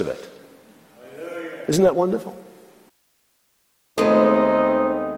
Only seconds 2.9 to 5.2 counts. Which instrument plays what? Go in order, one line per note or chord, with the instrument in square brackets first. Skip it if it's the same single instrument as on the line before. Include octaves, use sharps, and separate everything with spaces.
[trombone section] D#2 D#4 [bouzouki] G#3 B3 [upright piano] A3 [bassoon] C4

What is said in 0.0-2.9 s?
of it. Isn't that wonderful?